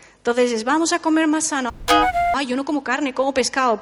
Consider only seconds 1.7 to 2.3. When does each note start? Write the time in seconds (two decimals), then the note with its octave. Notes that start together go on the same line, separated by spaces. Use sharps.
1.88 D#4 G#4 B4 F5
2.01 F#5
2.13 F5